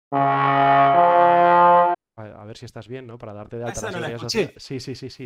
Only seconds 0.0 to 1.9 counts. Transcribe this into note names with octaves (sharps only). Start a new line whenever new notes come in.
C#3
F3